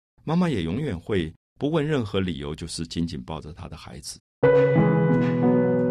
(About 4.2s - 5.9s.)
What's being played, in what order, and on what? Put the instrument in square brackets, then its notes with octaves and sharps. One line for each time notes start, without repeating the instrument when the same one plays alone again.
[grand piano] C#3 B4
E3 G#3
B2
F#3 B3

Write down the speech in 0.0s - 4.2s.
妈妈也永远会不问任何理由，就是紧紧抱着他的孩子。